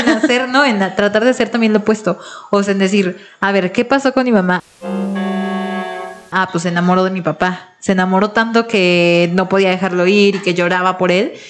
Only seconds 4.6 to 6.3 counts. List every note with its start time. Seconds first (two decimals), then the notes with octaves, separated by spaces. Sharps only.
4.81 F#2 F3 G3 C5
5.15 F#3 A3 G4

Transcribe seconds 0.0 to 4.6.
En hacer, ¿no? En tratar de hacer también lo opuesto. O sea, en decir, a ver, ¿qué pasó con mi mamá?